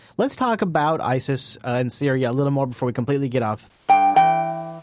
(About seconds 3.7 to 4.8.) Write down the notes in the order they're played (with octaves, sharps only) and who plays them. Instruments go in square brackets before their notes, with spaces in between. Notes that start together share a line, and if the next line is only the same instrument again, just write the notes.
[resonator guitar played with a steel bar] G2 G5
E3 G5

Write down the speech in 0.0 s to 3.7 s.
Let's talk about ISIS uh, and Syria a little more before we completely get off